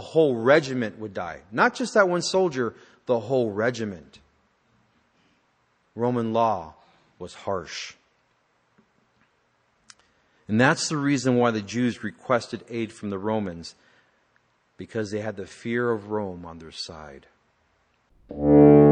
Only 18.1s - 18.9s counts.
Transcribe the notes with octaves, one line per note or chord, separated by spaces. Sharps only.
D2